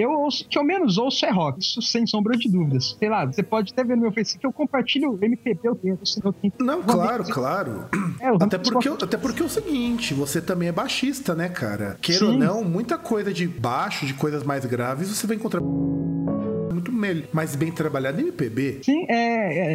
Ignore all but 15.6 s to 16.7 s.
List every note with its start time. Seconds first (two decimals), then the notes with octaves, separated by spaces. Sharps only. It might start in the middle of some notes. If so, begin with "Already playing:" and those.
Already playing: F#2 C#3 E3 G#4
15.75 F#2
16.01 C#3 E3
16.27 G#2 C#5
16.44 A4
16.54 E3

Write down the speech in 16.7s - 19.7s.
muito mel- mais bem trabalhado em MPB. Sim, é,